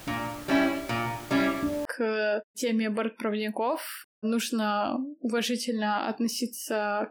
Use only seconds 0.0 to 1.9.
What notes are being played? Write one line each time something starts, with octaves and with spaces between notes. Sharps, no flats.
A#2 D4
G3 C#4 E4
A#2
G3 C#4 E4
D4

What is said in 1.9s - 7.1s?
к теме бортпроводников. Нужно уважительно относиться